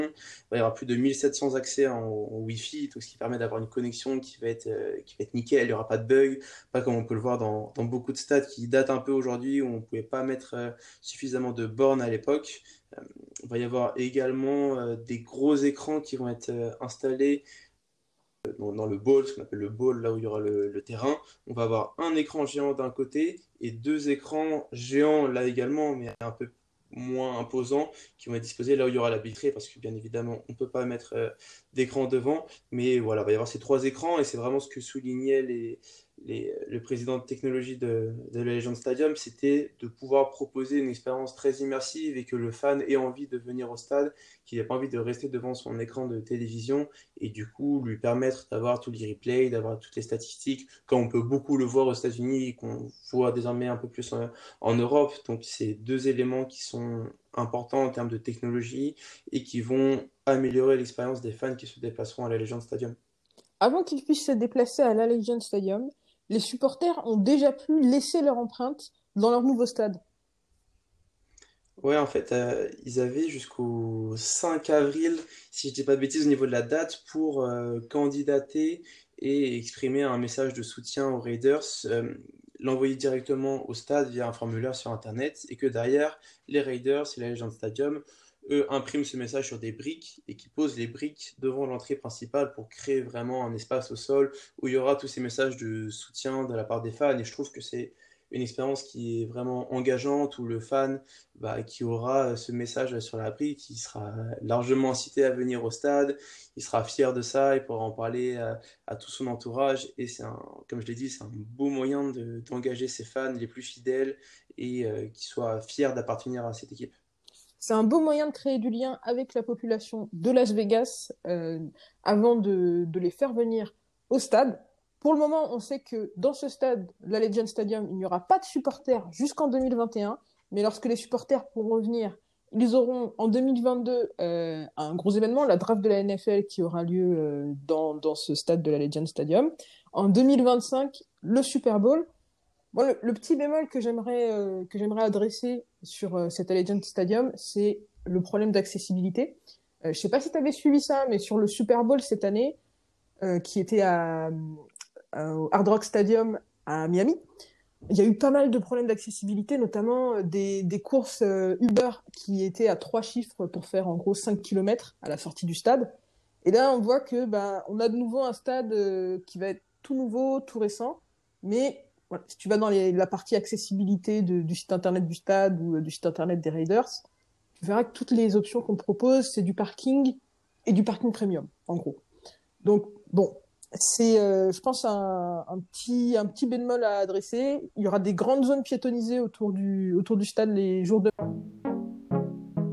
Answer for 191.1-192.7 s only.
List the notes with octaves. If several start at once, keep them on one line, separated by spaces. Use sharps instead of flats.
A2 E3 G#3
G3 A#3 C#4
C#3 F3 G#3 C#4
E3 G#3